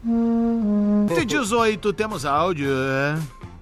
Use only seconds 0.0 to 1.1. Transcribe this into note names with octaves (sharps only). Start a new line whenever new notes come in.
A#3
G#3